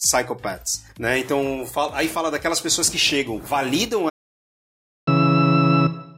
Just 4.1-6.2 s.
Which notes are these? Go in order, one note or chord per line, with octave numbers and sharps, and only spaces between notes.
C#3 E3 E6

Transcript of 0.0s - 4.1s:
psychopaths. Né? Então, aí fala daquelas pessoas que chegam, validam